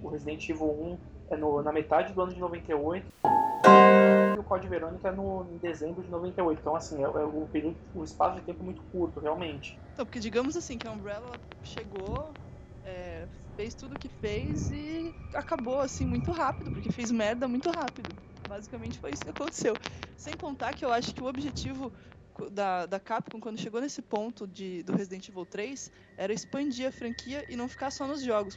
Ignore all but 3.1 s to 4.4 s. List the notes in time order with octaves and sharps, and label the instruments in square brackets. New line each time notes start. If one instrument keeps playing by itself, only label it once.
[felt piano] G#5 A5
[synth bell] G3 G4 F#6 [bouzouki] A#3 D#4 C5 [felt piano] F#5 C6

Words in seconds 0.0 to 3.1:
o Resident Evil 1 é no- na metade do ano de 98